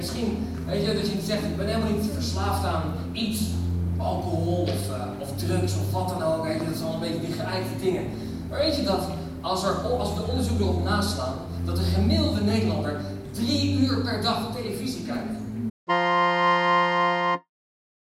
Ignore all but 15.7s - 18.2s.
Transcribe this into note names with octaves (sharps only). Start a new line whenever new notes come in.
F3 F4 A#5 C6